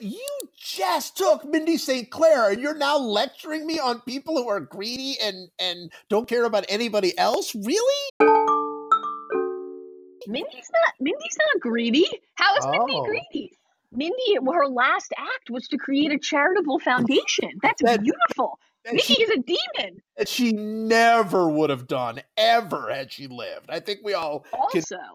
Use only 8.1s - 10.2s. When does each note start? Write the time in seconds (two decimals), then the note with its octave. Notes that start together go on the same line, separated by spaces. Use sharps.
8.20 D4 A4 C#5 G#5
8.27 A5
8.35 G#5
8.48 D6
8.92 E6
9.03 D6
9.30 C#4 F#4 A4 C#5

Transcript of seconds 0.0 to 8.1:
You just took Mindy St. Claire and you're now lecturing me on people who are greedy and, and don't care about anybody else? Really?